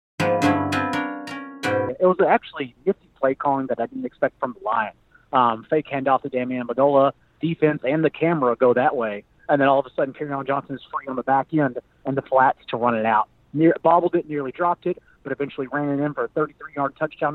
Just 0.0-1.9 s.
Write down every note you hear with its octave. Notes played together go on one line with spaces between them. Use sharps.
G#2 F3 G#3 A#3 B3
G2 D3 A3 B3 C#4 E4
B3 C4 F4 G#5 A5
D4 A#4 C#5
C#4 A#4 A#5
G#2 B2 B3 C#4 D5 G5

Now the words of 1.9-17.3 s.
It was actually nifty play calling that I didn't expect from the Lions. Um, fake handoff to Danny Amendola, defense and the camera go that way, and then all of a sudden Kerryon Johnson is free on the back end and the flats to run it out. Near, bobbled it, nearly dropped it, but eventually ran it in for a 33-yard touchdown